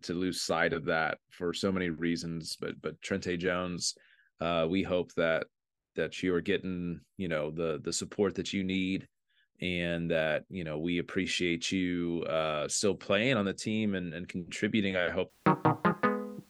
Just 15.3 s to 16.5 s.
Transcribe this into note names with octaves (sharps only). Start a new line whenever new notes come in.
D#3 F#3
B2 D#3
F3 G#3
G#3 B3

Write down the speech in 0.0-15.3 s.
to lose sight of that for so many reasons, but but Trente Jones, uh, we hope that that you are getting you know the the support that you need and that you know we appreciate you uh still playing on the team and, and contributing i hope